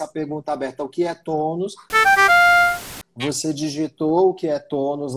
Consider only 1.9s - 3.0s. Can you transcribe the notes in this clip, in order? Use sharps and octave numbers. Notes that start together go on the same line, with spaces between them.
A4
G5
G4
F5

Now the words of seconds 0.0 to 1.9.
a pergunta aberta, o que é tônus?